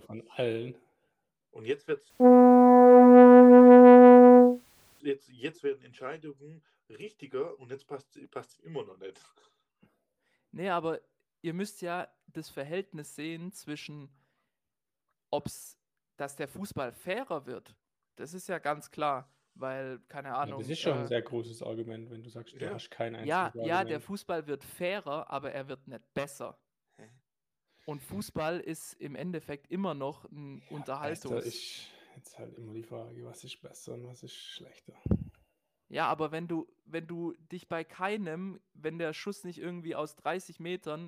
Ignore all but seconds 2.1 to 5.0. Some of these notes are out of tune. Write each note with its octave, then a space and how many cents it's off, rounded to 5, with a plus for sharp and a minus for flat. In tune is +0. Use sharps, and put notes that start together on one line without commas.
B3 +5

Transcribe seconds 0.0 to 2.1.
ja. von allen. Und jetzt, wird's,